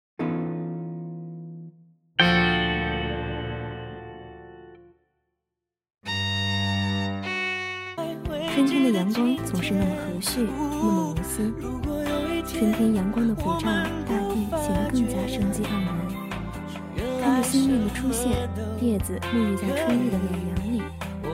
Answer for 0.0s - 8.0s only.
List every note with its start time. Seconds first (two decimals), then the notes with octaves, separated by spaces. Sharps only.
0.19 E3 B3 C#4 D#4 F4 A4
2.20 D2 A#2 D3 F3 F#4 A4 G5
6.06 G2 A#5
7.23 F#4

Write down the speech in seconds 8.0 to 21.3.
春天的阳光总是那么和煦，那么无私。春天阳光的普照，大地显得更加生机盎然。看着新月的出现，叶子沐浴在春日的暖阳里，